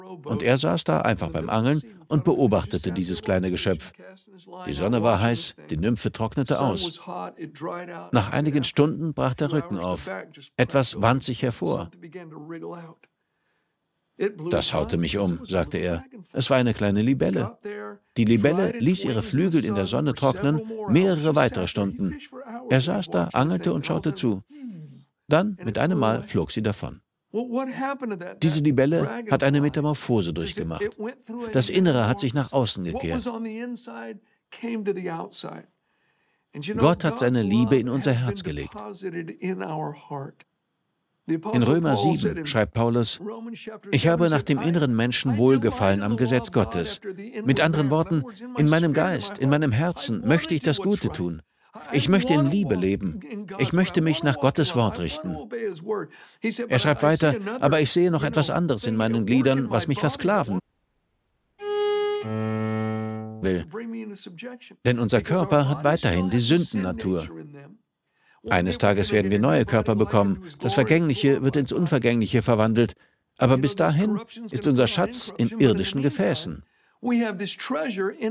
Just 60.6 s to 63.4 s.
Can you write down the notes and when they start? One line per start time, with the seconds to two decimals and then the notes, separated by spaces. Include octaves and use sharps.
61.63 G#4
62.27 A2